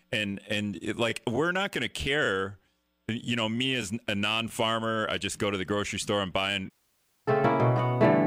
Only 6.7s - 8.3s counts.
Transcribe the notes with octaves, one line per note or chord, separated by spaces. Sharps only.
C#3 A3 C4 A4
A#3 C#4 E4
B2
B3 F#4 F#5
G2 D3 E3 A3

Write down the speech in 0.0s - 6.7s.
and and it, like we're not going to care. You know, me as a non-farmer, I just go to the grocery store and buying,